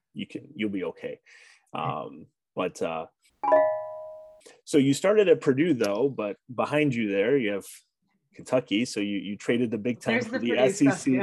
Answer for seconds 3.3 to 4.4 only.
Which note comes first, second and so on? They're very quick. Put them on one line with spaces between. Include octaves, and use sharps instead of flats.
G#5 B5 D#5 F5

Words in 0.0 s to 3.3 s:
you can you'll be okay. Um, but uh,